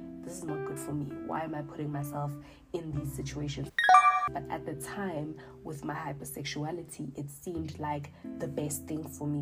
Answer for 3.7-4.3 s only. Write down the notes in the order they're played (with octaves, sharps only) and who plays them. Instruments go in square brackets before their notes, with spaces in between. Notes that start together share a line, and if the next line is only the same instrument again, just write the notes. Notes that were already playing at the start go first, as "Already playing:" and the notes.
[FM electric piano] A#6
G#6
F#5
D6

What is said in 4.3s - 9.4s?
But at the time, with my hypersexuality, it seemed like the best thing for me